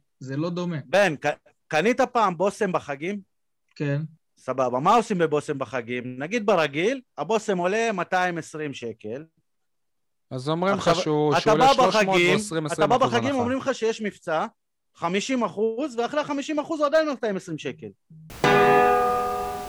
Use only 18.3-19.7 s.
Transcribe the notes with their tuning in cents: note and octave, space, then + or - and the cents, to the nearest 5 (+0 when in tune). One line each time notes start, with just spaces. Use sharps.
G#3 -30 B3 -15 G4 +10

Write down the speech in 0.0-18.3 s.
זה לא דומה, בן, ק- קנית פעם בושם בחגים? כן. סבבה, מה עושים בבושם בחגים? נגיד ברגיל, הבושם עולה 220 שקל. אז אומרים לך שהוא עולה בא 300 בחגים, ו-20 אתה בא בחגים, אומרים לך שיש מבצע, 50 אחוז, ואחרי ה-50 אחוז הוא עדיין 220 שקל.